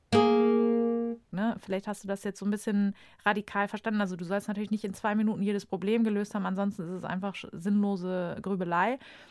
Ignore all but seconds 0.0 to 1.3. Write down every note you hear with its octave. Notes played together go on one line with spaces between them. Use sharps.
A#3 G#4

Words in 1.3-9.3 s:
Ne? Vielleicht hast du das jetzt so ein bisschen radikal verstanden. Also du sollst natürlich nicht in zwei Minuten jedes Problem gelöst haben, ansonsten ist es einfach sinnlose Grübelei.